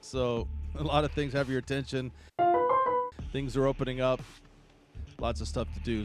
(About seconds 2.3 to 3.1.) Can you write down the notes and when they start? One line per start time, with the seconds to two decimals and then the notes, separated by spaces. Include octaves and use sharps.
2.39 F4 F5
2.54 B4 B5
2.69 C5 C6
2.86 B4 B5